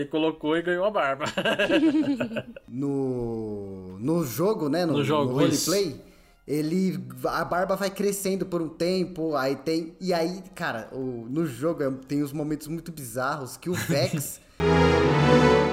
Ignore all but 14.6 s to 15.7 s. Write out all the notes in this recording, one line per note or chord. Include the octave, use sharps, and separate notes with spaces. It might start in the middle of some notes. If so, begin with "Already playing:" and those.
Already playing: E2 C3 E3 G#4 A#4
D#2 D3 F#3 B3 A4 B4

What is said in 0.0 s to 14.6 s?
Ele colocou e ganhou a barba. no, no jogo, né? No, No jogo, no roleplay, ele. A barba vai crescendo por um tempo, aí tem. E aí, cara, o, no jogo é- tem uns momentos muito bizarros que o Vex.